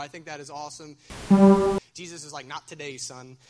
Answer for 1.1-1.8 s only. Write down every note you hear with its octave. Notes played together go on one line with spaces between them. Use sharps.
G3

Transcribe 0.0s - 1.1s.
I think that is awesome.